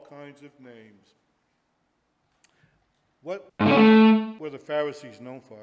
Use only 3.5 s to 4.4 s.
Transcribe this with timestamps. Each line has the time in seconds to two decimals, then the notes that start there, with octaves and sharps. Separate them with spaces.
3.60 G#2
3.66 D3
3.71 C#4
3.76 A3